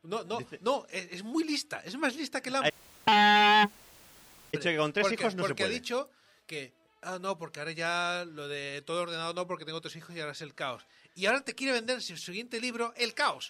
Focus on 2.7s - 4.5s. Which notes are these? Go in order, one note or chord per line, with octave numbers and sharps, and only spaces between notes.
A3
G#3